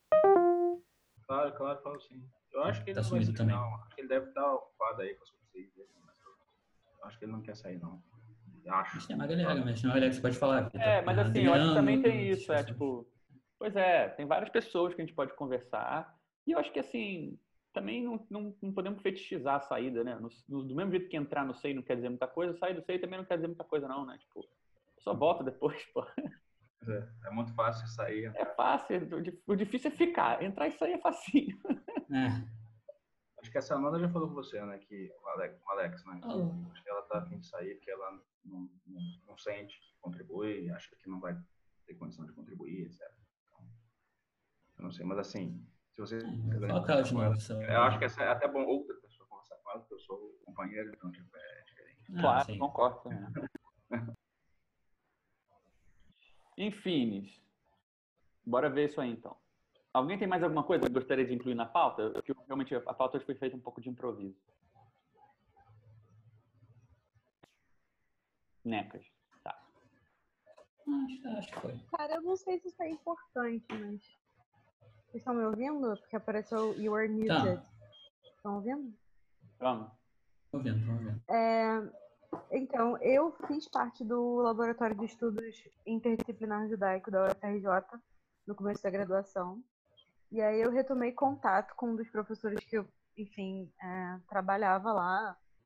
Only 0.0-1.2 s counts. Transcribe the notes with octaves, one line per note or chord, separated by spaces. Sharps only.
D#5
G4
F4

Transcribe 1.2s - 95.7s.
Claro, claro, falo sim. Eu acho que ele Tá não sumido também. não. Acho que ele deve estar ocupado aí com as coisas dele. mas eu Acho que ele não quer sair, não. Acho. Mas tem uma galera, mas não é que você pode falar. É, mas assim, eu acho que também tem Adriano, isso, é tipo. Pois é, tem várias pessoas que a gente pode conversar. E eu acho que assim, também não, não, não podemos fetichizar a saída, né? No- no- do mesmo jeito que entrar no SEI não quer dizer muita coisa, sair do SEI também não quer dizer muita coisa, não, né? Tipo, só volta depois, pô. É, é muito fácil sair. É fácil, o dif- o difícil é ficar. Entrar e sair é facinho. É. Acho que essa Amanda já falou com você, né? Que o Alex, o Alex né? Falou. Acho que ela tá afim de sair porque ela não, não, não sente que contribui, acha que não vai ter condição de contribuir, etc. Então, eu não sei, mas assim, se você. Fala de novo. só- Eu acho que essa é até bom outra pessoa conversar com ela, porque eu sou companheiro, então tipo, é diferente. Ah, claro, concordo. Né? Enfim, bora ver isso aí então. Alguém tem mais alguma coisa que gostaria de incluir na pauta? Porque realmente a pauta hoje foi feita um pouco de improviso. Necas. Tá. Acho, acho que foi. Cara, eu não sei se isso é importante, mas. Vocês estão me ouvindo? Porque apareceu You are muted. Tá. Estão ouvindo? Tô vendo, tô vendo. É, então, eu fiz parte do Laboratório de Estudos Interdisciplinar Judaico da UFRJ no começo da graduação. E aí eu retomei contato com um dos professores que eu, enfim, é, trabalhava lá